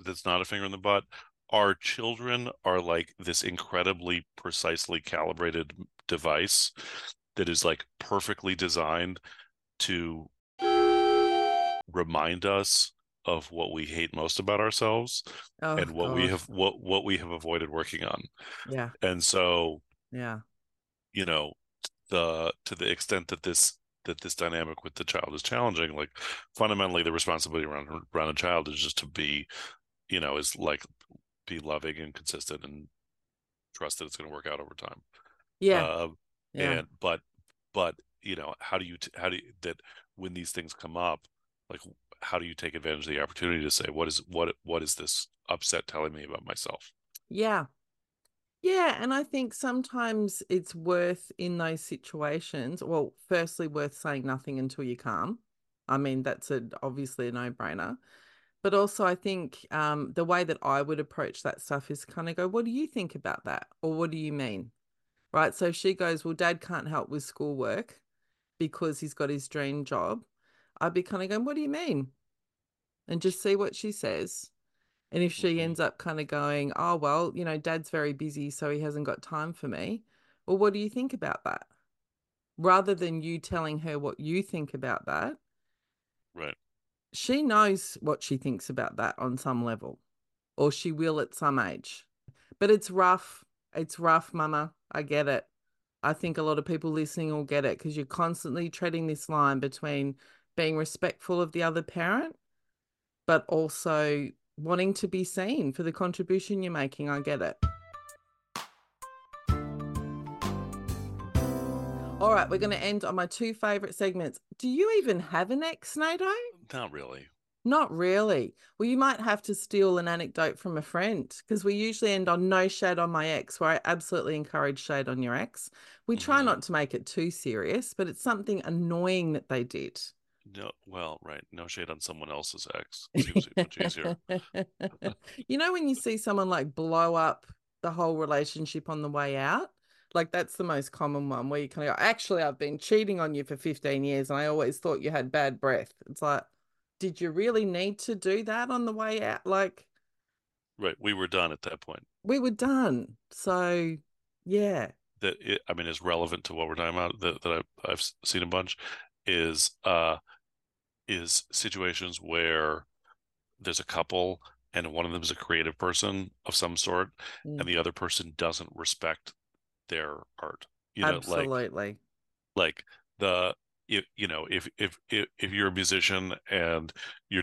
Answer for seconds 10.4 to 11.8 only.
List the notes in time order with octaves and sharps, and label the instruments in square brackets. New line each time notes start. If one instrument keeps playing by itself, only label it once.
[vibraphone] F4 G#4 E6 [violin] G5
[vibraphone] F5